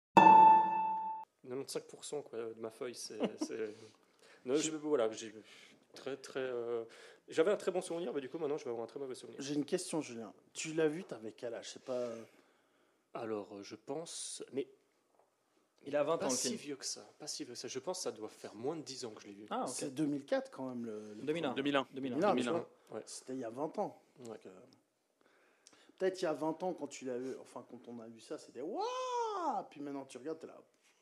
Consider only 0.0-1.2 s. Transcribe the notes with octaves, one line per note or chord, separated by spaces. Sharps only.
A5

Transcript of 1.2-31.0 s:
95% quoi, de ma feuille. C'est, c'est- Non, je- voilà, j'ai très très. euh, J'avais un très bon souvenir, mais du coup maintenant je vais avoir un très mauvais souvenir. J'ai une question, Julien. Tu l'as vu, t'avais quel âge? C'est pas. euh, Alors, euh, je pense, mais Il a 20 ans pas si film. vieux que ça, pas si vieux que ça. Je pense que ça doit faire moins de 10 ans que je l'ai vu. Ah, ok. C'est 2004 quand même. Le, le 2001. 2001. 2001. Non, mais 2001. Ouais. C'était il y a 20 ans. Ouais. Euh, Peut-être il y a 20 ans, quand tu l'as vu, enfin quand on a vu ça, c'était waouh Puis maintenant tu regardes, t'es là.